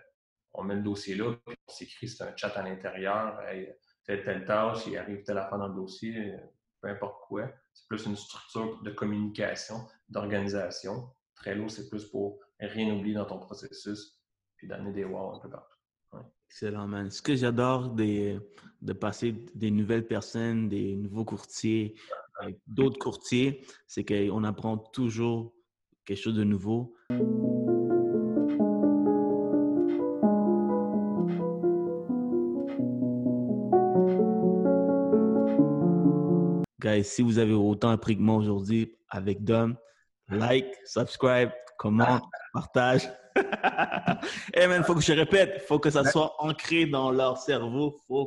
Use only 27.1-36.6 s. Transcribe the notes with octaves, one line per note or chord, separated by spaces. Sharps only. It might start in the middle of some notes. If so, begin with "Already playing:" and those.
Already playing: B2
A3
B2
F4
F4
A3
D4
G#3
D4
G#4
G#4
D4
F4
B4
G#3
F4
B4
G#3
F3
B4
F4
B4
B3
F4
C#4
B2
B2
B2
G#3
F#4
F#3
A3
F#3
C#4
C#4
A3
C#4
D3
F3
D3
F3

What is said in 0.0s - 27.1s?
on met le dossier là, puis on s'écrit, c'est un chat à l'intérieur. Hey, telle, telle tâche, il arrive telle affaire dans le dossier, peu importe quoi. C'est plus une structure de communication, d'organisation. Trello, c'est plus pour rien oublier dans ton processus, puis d'amener des wow un peu partout. Excellent, man. Ce que j'adore de passer des nouvelles personnes, des nouveaux courtiers, avec d'autres courtiers, c'est qu'on apprend toujours quelque chose de nouveau.